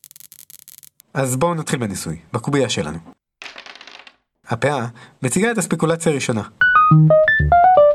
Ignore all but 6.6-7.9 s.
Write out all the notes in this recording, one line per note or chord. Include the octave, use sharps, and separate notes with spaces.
F#6
D#6
D#3
D#5
A6
D2
F5
F#5
D5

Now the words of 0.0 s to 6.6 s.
אז בואו נתחיל בניסוי, בקובייה שלנו. הפאה מציגה את הספקולציה הראשונה,